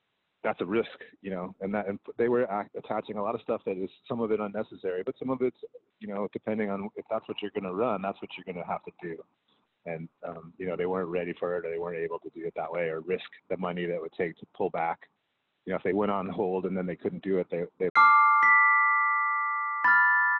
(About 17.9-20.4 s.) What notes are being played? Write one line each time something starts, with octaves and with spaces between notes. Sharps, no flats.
A5 D6 F6 C7
B6
B5 F6 A6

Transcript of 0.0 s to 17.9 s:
that's a risk, you know. And that and they were act, attaching a lot of stuff that is some of it unnecessary, but some of it's, you know, depending on if that's what you're going to run, that's what you're going to have to do. And um, you know they weren't ready for it or they weren't able to do it that way or risk the money that it would take to pull back. You know, if they went on hold and then they couldn't do it, they they